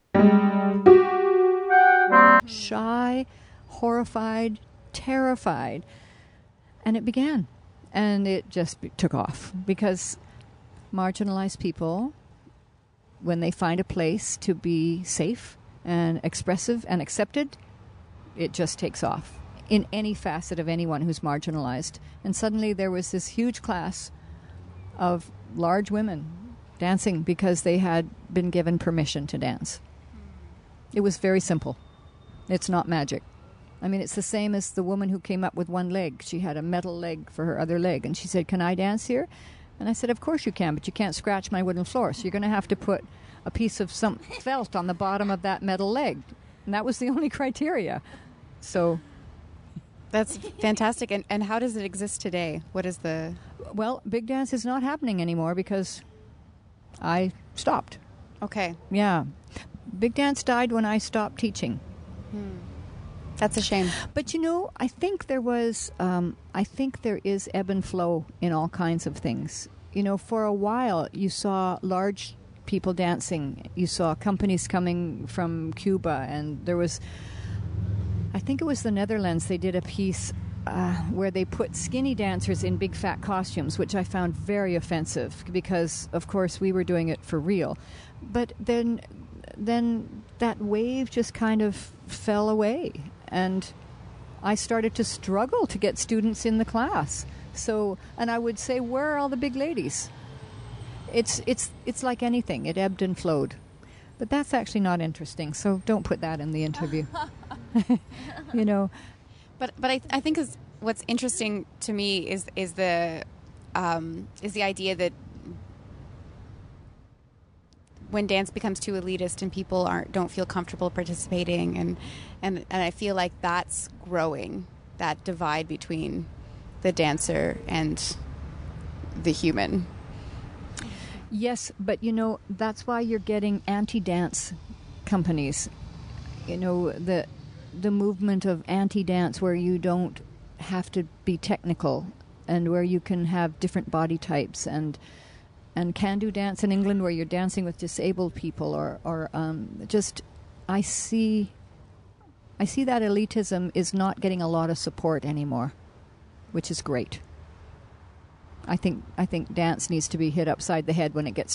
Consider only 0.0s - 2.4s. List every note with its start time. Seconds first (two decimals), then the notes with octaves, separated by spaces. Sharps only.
0.14 G3 G#3
0.86 F#4 G4
1.70 F#5 G5
2.10 G3 A#3 C4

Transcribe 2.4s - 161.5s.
Shy, horrified, terrified. And it began. And it just took off because marginalized people, when they find a place to be safe and expressive and accepted, it just takes off in any facet of anyone who's marginalized. And suddenly there was this huge class of large women dancing because they had been given permission to dance. It was very simple. It's not magic. I mean, it's the same as the woman who came up with one leg. She had a metal leg for her other leg, and she said, Can I dance here? And I said, Of course you can, but you can't scratch my wooden floor, so you're going to have to put a piece of some felt on the bottom of that metal leg. And that was the only criteria. So, That's fantastic. And, and how does it exist today? What is the. well, big dance is not happening anymore because I stopped. Okay, Yeah. Big dance died when I stopped teaching. that's a shame. But you know, I think there was, um, I think there is ebb and flow in all kinds of things. You know, for a while you saw large people dancing, you saw companies coming from Cuba, and there was, I think it was the Netherlands, they did a piece. Uh, where they put skinny dancers in big fat costumes, which I found very offensive because, of course, we were doing it for real. But then, then that wave just kind of fell away, and I started to struggle to get students in the class. So, and I would say, where are all the big ladies? It's it's it's like anything; it ebbed and flowed. But that's actually not interesting. So don't put that in the interview. you know, But but I, I think is what's interesting to me is is the um, is the idea that when dance becomes too elitist and people aren't don't feel comfortable participating and and and I feel like that's growing that divide between the dancer and the human. Yes, but you know that's why you're getting anti-dance companies. You know the the movement of anti-dance where you don't have to be technical and where you can have different body types and and can do dance in England where you're dancing with disabled people or or um, just I see I see that elitism is not getting a lot of support anymore, which is great. I think I think dance needs to be hit upside the head when it gets